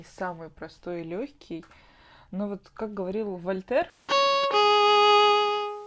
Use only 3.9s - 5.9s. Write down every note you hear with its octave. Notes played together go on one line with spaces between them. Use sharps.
C#5
G#4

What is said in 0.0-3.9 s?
самый простой и легкий. Но вот, как говорил Вольтер,